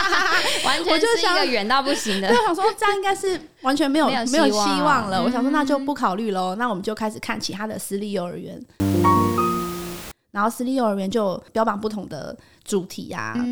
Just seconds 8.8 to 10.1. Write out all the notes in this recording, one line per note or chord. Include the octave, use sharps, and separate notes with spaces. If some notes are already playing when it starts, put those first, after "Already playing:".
Already playing: G2
F3
A#5 C#6
A#3
F3 D#6